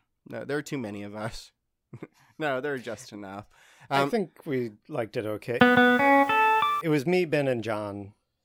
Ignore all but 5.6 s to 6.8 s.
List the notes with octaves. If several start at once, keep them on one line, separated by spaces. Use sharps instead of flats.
B3
B3
C#4
A4
D6